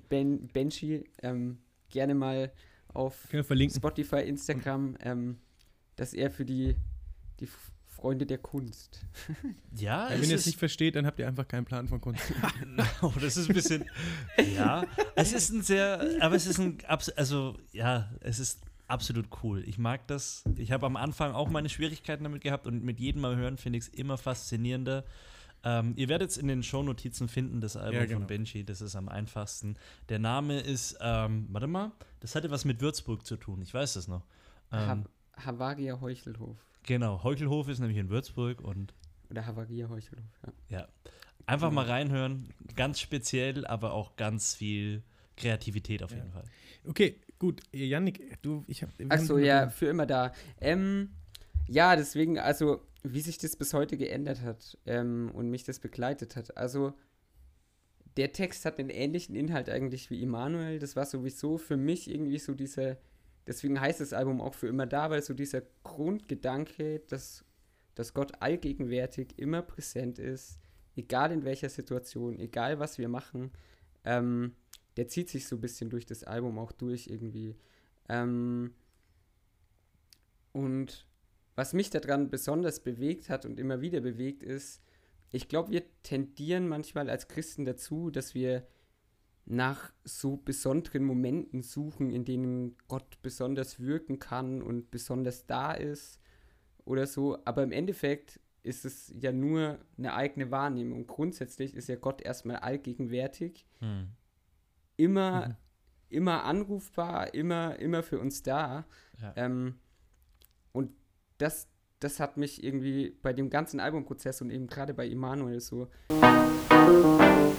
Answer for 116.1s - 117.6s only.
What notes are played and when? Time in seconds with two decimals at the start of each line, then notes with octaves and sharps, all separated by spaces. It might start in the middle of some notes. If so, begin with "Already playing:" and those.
Already playing: D#3
116.22 B2 B3 D#4
116.71 B2 D#3 B3 D#4
116.87 F3
117.03 D#3
117.19 F2 C3 D#3 G3 D4
117.35 D3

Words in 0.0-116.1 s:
ben Benji ähm, gerne mal auf. Spotify, Instagram, ähm, dass er für die, die Freunde der Kunst. Ja, Ja, wenn ihr es nicht versteht, dann habt ihr einfach keinen Plan von Kunst. oh, das ist ein bisschen, ja, es ist ein sehr, aber es ist ein, also ja, es ist absolut cool. Ich mag das. Ich habe am Anfang auch meine Schwierigkeiten damit gehabt und mit jedem Mal hören finde ich es immer faszinierender. Ähm, ihr werdet es in den Shownotizen finden, das Album Ja, genau. von Benji, das ist am einfachsten. Der Name ist, ähm, warte mal, das hatte was mit Würzburg zu tun, ich weiß das noch. Ähm, Ha Havaria Heuchelhof. Genau, Heuchelhof ist nämlich in Würzburg und Oder Havaria Heuchelhof, ja. ja, einfach mal reinhören, ganz speziell, aber auch ganz viel Kreativität auf Ja. jeden Fall. Okay, gut. Yannick, du, ich habe. Achso, ja, für immer da. Ähm, ja, deswegen, also, wie sich das bis heute geändert hat ähm, und mich das begleitet hat. Also, der Text hat einen ähnlichen Inhalt eigentlich wie Immanuel. Das war sowieso für mich irgendwie so dieser, deswegen heißt das Album auch für immer da, weil so dieser Grundgedanke, dass, dass Gott allgegenwärtig immer präsent ist, egal in welcher Situation, egal was wir machen, ähm, der zieht sich so ein bisschen durch das Album auch durch irgendwie. Ähm, und was mich daran besonders bewegt hat und immer wieder bewegt ist, ich glaube, wir tendieren manchmal als Christen dazu, dass wir nach so besonderen Momenten suchen, in denen Gott besonders wirken kann und besonders da ist oder so. Aber im Endeffekt ist es ja nur eine eigene Wahrnehmung. Grundsätzlich ist ja Gott erstmal allgegenwärtig, Hm. immer, immer anrufbar, immer, immer für uns da. Ja. Ähm, und das, das hat mich irgendwie bei dem ganzen Albumprozess und eben gerade bei Immanuel so,